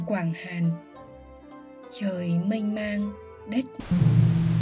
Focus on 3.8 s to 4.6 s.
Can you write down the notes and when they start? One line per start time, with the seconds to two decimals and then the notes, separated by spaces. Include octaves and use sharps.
3.91 F3
4.00 A#2 D3 E3
4.44 A#2